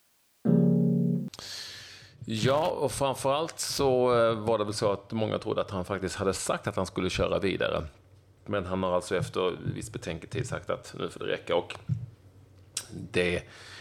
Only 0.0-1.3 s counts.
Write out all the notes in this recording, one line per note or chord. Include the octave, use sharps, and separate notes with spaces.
C#3 F3 G3 A#3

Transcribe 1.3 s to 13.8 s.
Ja, och framförallt så var det väl så att många trodde att han faktiskt hade sagt att han skulle köra vidare. Men han har alltså efter viss betänketid sagt att nu får det räcka. Och det